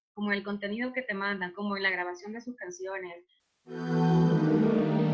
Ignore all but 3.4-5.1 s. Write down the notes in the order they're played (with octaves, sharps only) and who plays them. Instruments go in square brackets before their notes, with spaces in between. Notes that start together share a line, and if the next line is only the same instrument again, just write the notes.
[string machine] E3 B3 F#4 A4 B4 G6
D#3 G3 A3 A#3 D4 D#4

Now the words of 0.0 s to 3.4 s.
como en el contenido que te mandan, como en la grabación de sus canciones,